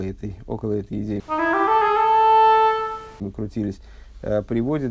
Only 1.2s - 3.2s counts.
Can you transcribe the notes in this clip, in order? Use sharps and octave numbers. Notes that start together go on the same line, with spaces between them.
D#4
E4
G4
A4
G#4
A4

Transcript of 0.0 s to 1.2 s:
этой, около этой идеи